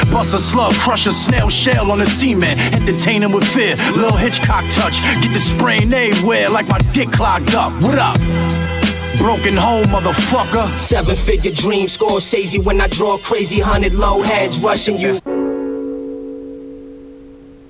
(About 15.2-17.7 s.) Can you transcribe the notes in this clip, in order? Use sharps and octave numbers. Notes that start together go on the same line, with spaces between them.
C#4 F#4 A4 B4 C#5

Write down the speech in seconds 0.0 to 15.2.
Bust a slug, crush a snail shell on a cement. Entertain him with fear. Lil Hitchcock touch. Get the sprain everywhere like my dick clogged up. What up? Broken home, motherfucker. Seven figure dream, Scorsese when I draw crazy hundred low heads rushing you.